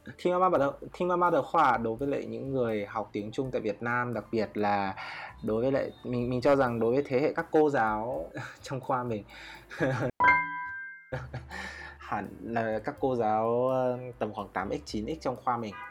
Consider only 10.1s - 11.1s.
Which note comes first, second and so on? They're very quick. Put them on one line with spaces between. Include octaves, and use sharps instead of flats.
B5 G6 C7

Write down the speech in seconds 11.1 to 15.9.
hẳn là các cô giáo ờ, tầm khoảng 8x 9x trong khoa mình